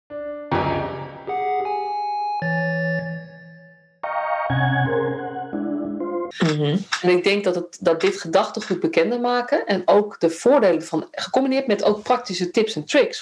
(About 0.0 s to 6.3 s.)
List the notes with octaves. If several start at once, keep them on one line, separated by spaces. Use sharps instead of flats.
D4
G1 C#2 F#2 F3 G4 G5 G#5 A#5
G4 G#4 F#5
G#5
E3 C#5 A6
D#5 F5 G5 A#5 C#6
C3 C#4 F#5 G#5 G#6
C#4 G#4 A#4 C5
F#5
G#3 D4 E4
F4 C5